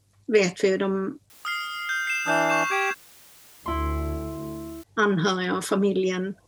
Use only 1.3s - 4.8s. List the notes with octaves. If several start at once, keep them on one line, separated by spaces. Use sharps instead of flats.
D#6 F6 C7
G6
C7 E7
E3 D4 D#6 G6 E7
C#6 G6 E7
G4 D6 G#6
D2 E4 C6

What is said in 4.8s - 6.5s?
anhöriga och familjen